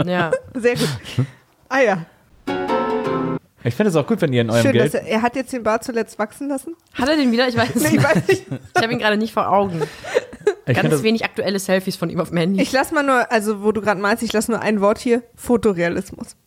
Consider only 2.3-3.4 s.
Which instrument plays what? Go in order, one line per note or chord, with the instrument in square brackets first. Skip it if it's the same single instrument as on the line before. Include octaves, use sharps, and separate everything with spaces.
[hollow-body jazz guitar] C#4 F#4 C#5 G#5
A#3 B3 A4 C5 A5 A#5
B3 A4
C3 E3 C4 F4 G4 G#4